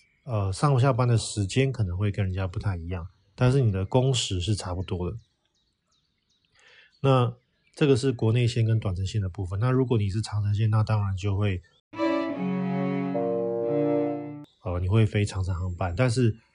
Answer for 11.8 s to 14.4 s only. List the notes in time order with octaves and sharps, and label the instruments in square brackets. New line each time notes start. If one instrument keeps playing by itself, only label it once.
[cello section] C#4 E4 D5
C#3 F#3 C#4
[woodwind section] A#2
[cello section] D3